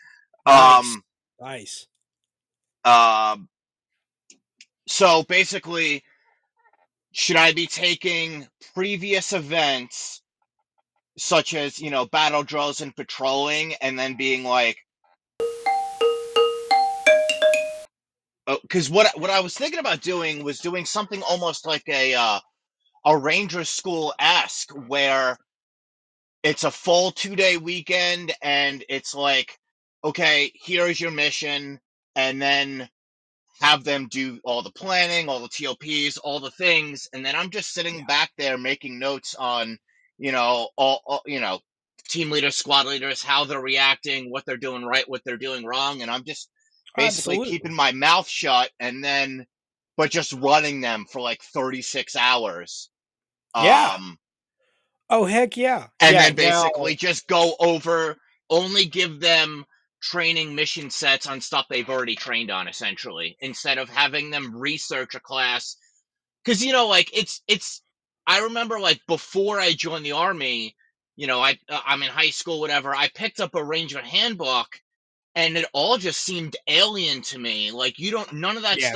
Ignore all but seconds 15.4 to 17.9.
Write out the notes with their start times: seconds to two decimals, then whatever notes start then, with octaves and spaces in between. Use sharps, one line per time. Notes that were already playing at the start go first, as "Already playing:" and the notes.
Already playing: A#4
15.66 G5
16.01 A#4
16.36 A#4
16.71 G5
17.07 D#5 D7
17.29 F7
17.42 D#5
17.54 D#7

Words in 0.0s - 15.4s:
Nice, Um, nice. um, so basically, should I be taking previous events such as you know battle drills and patrolling, and then being like,